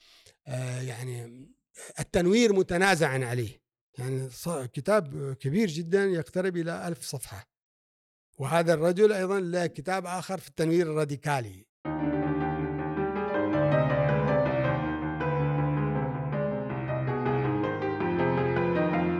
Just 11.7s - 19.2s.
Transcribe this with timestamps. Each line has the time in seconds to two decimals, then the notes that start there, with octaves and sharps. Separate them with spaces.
11.85 D#2 D#4
11.99 D3 D4
12.13 G4
12.22 D#2
12.27 G4
12.40 D#2 G4
12.59 D3
12.78 D#2
12.97 G3 G4
13.15 G3 G#4
13.28 D5
13.34 G#2 C5
13.53 D2 D5
13.71 C3 D#5
13.90 D2 D5
14.09 G#3 B4
14.27 C3 D5
14.45 C2 D5
14.64 D#2 C5
14.83 D#3
15.02 D#2
15.20 D2 B4
15.39 D3
15.58 D2
15.77 G#3
15.95 C3
16.14 D2
16.32 G#3 D5
16.51 C3
16.70 C2
16.88 C2 D#5
17.07 B2 G#4
17.25 C2 G#4
17.44 G#2 G#4
17.63 D#3 C5
17.82 G#2 G4
18.00 F2 G4
18.19 C3 G#4
18.37 F2 G#4
18.56 F2 B4
18.75 D#3 D#5
18.93 F2 F5